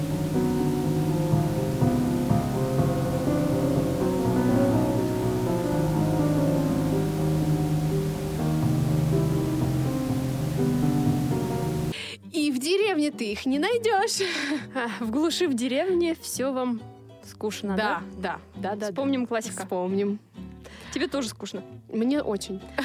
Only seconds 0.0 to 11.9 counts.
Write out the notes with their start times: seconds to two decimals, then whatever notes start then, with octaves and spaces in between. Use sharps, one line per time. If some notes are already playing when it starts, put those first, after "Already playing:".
Already playing: G#1 D3 C#4
0.11 F#2
0.34 F#3 B3
0.59 D3
0.83 G#1
1.08 F3
1.32 C#2
1.56 C3
1.81 C#2 B3
2.05 F3
2.30 C#2
2.53 C3 C4
2.78 F#1
3.03 F2
3.27 E3 D4
3.51 C3
3.63 C#4
3.76 F#1
4.00 F#3 C4
4.19 A#3
4.25 B1
4.36 B3
4.49 A2
4.56 C#4
4.73 B1 D#4
4.98 F#3
5.22 B1
5.46 F3 E4
5.64 D4
5.71 G#1
5.83 D4
5.95 G#2
6.01 D#4
6.19 G#1 D4
6.37 C#4
6.44 F3
6.56 C4
6.69 G#1
6.92 G3
7.17 D#2
7.42 D3
7.65 D#2
7.91 G3
8.15 D#2
8.39 D#3 A#3
8.62 F1
8.88 D#2
9.12 G3 E4
9.37 D#3
9.61 F1
9.85 D3 C4
10.09 F1
10.34 D#2
10.57 G3 B3
10.82 D3
11.06 F1
11.31 F#3 A#3
11.50 A#3
11.55 D#2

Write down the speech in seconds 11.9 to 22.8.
И в деревне ты их не найдешь. А, В глуши в деревне все вам скучно, да? да, да, да. Вспомним да. классика. Вспомним. Тебе тоже скучно. Мне очень.